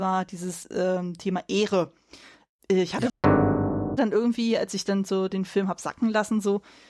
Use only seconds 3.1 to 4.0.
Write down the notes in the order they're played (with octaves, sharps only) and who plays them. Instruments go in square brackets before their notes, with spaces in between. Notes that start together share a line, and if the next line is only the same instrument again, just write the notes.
[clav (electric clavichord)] G#1 G2 D3 F#3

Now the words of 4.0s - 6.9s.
dann irgendwie, als ich dann so den Film hab sacken lassen, so,